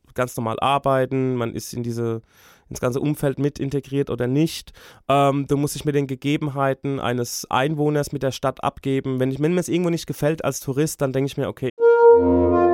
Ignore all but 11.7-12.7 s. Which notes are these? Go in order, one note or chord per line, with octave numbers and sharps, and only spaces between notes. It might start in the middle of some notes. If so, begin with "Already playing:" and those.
A#4
F2
F4